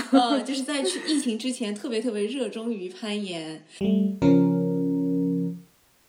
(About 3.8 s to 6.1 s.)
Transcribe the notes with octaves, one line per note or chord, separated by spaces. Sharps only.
G3 A3
C#3 F3 C#4 A#4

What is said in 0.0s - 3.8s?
呃，就是在去疫情之前，特别特别热衷于攀岩。